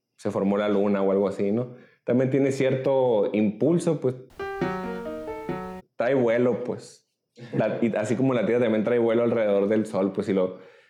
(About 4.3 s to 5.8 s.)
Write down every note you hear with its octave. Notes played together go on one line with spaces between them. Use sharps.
G4
F#3
A#3
D#4
A4
F#3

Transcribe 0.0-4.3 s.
se formó la luna o algo así, ¿no? También tiene cierto impulso, pues